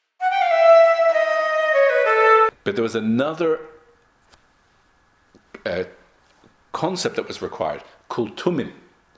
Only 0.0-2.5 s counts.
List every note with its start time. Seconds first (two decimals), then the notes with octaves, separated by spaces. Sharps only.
0.21 F#5
0.30 G5
0.41 F5
0.51 E5
1.08 E5
1.13 D#5
1.74 C#5
1.89 B4
2.05 A4